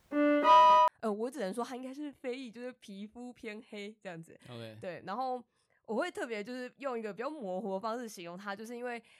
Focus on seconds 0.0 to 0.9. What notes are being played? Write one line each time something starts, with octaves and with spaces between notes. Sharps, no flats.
D4
D#5 B5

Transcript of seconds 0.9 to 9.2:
呃，我只能说他应该是非裔，就是皮肤偏黑这样子。OK，对，然后。我会特别就是用一个比较模糊的方式形容他，就是因为